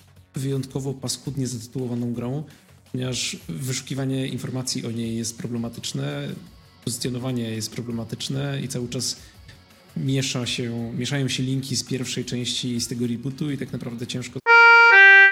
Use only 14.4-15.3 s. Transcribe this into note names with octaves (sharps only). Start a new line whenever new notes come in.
A#4
G4